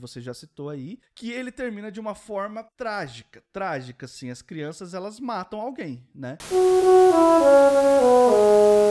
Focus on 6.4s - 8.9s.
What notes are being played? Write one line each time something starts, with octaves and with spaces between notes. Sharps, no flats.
F#4
F#4
E4
C#4
C#4
B3
G#3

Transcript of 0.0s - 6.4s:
você já citou aí, que ele termina de uma forma trágica. Trágica, assim. As crianças elas matam alguém, né?